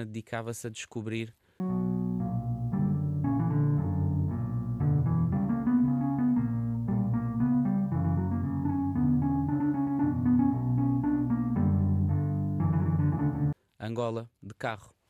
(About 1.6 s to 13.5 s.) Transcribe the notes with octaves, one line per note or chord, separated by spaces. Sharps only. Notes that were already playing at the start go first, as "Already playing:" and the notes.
Already playing: F#3
B1 B2
B1 A#2
F#1 F#2 D3 G3
A#1 A#2 C#4
E3
D3
G1 F#2 D3
B1 A#2
F#1 E2 B2 D3
E3
C#2 C#3 G3
A#3
B3
C#2 C#3 B3
C#4
B3
A#1 A#2 A#3
B1 A#2 G3
A#3
C#2 C#3 B3
G3
F#1 F#2 C#3 E3
E3
F#3
A#3
G1 F#2 C#3
D4
C#4
E1 E2 D3 B3
C#4
C#2 C#3 D4
D4
C#4
C#4
F#1 E2 B2 D4
B3
C#4
B1 B2
C#4
B1 B2 D4
A#3
F#1 F#2 D3 G3
G1 G2 D3
F#1 F#2 D3 E3
E3
F#3
E3
D3
E1 D2 C#3 E3
D3
D3